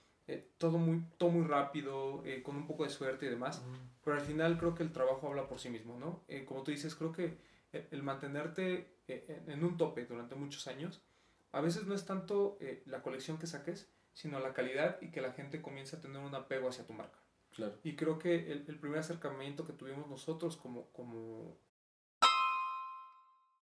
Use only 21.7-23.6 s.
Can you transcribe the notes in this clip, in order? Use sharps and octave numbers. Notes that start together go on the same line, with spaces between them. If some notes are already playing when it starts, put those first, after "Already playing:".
C6 D#6 E6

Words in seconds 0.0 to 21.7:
eh, todo, muy, todo muy rápido, eh, con un poco de suerte y demás, pero al final creo que el trabajo habla por sí mismo, ¿no? Eh, como tú dices, creo que el, el mantenerte eh, en un tope durante muchos años, a veces no es tanto eh, la colección que saques, sino la calidad y que la gente comience a tener un apego hacia tu marca. claro. Y creo que el, el primer acercamiento que tuvimos nosotros como, como